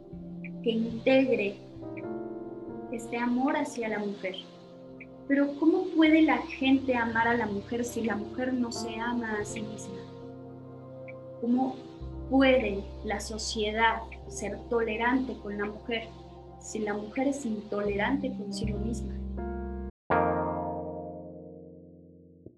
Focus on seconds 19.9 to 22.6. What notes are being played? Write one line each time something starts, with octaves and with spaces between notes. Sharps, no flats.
F2 D#3 A#3